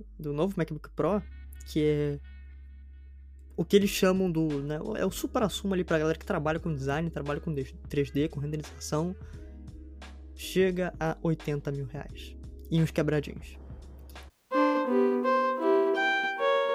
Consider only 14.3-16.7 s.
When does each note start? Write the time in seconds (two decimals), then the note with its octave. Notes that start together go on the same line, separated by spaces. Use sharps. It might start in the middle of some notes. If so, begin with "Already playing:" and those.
14.52 D4 C5
14.87 B3 G4
15.24 C5
15.58 E4 G4
15.96 G5
16.37 A#4 C#5